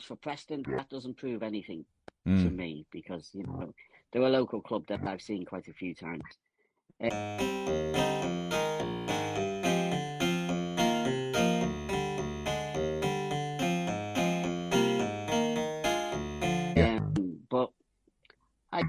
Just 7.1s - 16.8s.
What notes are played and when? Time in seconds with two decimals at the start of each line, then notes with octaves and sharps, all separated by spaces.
7.11 G#2
7.39 G3 C4
7.67 D#2
7.94 D3 G3 C4 D#4
8.22 F2
8.51 D#3 G#3 D#4 A#4
8.80 A#1
9.08 G#2 D#3 G#3 D4
9.36 G2
9.63 F3 G#3 C4 G4
9.92 D3
10.20 F3 C4 F4
10.49 F2
10.77 D#3 A#3 F4 A#4
11.05 C3
11.34 F3 A#3 D#4 A#4
11.61 D2
11.89 D3 G3
12.18 D2
12.46 D3 G#3 D4
12.75 D#2
13.02 D3 G3
13.31 D3
13.59 F3 C4
13.88 G#2
14.15 F3 G#3 C4
14.44 F2
14.72 C3 G3 A#3 F4
15.00 G#2
15.28 D#3 A#3
15.56 D#3
15.84 G#3 D4 F4 G#4
16.12 D2
16.42 D3 F3